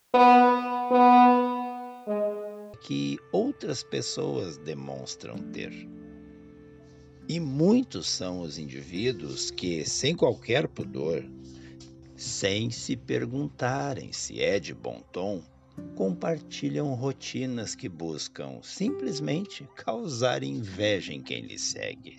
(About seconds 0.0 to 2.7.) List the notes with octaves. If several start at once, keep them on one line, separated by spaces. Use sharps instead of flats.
B3
B3
G#3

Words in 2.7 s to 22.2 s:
que outras pessoas demonstram ter. E muitos são os indivíduos que, sem qualquer pudor, sem se perguntarem se é de bom tom, compartilham rotinas que buscam simplesmente causar inveja em quem lhe segue.